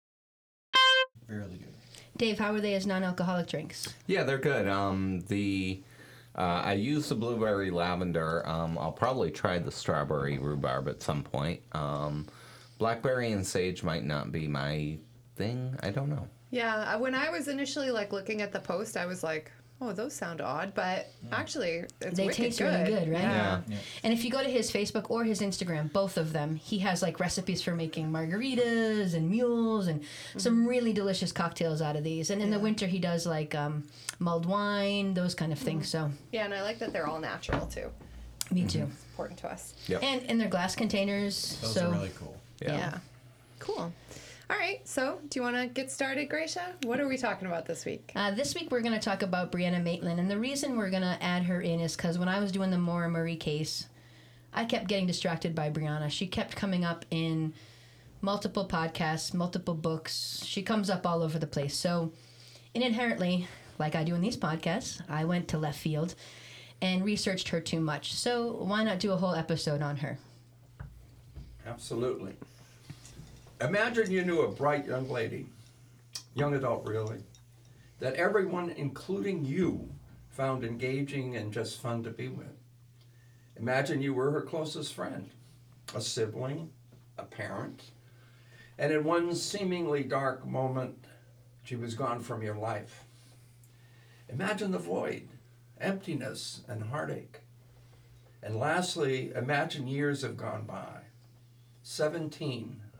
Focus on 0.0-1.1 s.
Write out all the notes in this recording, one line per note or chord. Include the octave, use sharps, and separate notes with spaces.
C5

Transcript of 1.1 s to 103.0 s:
really good. Dave, how are they as non-alcoholic drinks? Yeah, they're good. Um, the uh, I use the blueberry lavender. Um, I'll probably try the strawberry rhubarb at some point. Um, blackberry and sage might not be my thing. I don't know. Yeah, uh, when I was initially like looking at the post, I was like, "Oh, those sound odd," but actually, it's They taste good. really good, right? Yeah. Yeah. And if you go to his Facebook or his Instagram, both of them, he has like recipes for making margaritas and mules and mm-hmm. some really delicious cocktails out of these. And in the winter, he does like um, mulled wine, those kind of things. Mm-hmm. So, Yeah, and I like that they're all natural too. me too. Mm-hmm. Important to us. Yep. And in their glass containers. Those so, are really cool. Yeah. Cool. All right. So, do you want to get started, Gracia? What are we talking about this week? Uh, this week we're going to talk about Brianna Maitland, and the reason we're going to add her in is because when I was doing the Maura Murray case, I kept getting distracted by Brianna. She kept coming up in multiple podcasts, multiple books. She comes up all over the place. So, inherently, like I do in these podcasts, I went to left field and researched her too much. So, why not do a whole episode on her? Absolutely. Imagine you knew a bright young lady, young adult really, that everyone, including you, found engaging and just fun to be with. Imagine you were her closest friend, a sibling, a parent, and in one seemingly dark moment, she was gone from your life. Imagine the void, emptiness, and heartache. And lastly, imagine years have gone by. 17